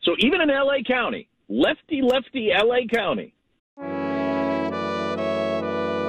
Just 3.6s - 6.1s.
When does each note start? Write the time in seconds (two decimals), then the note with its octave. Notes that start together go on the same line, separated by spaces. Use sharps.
3.80 F#2 E3 A3 C#4 E4
4.70 B4 D5
5.15 C#5 E5
5.59 B4 D5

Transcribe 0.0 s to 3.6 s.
So even in LA County, lefty, lefty LA County,